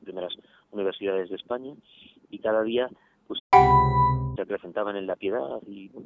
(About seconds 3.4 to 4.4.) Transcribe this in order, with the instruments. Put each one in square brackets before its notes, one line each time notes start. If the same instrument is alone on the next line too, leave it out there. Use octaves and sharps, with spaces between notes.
[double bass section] C#2 C3 [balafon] G4 F#5 G5 [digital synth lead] B5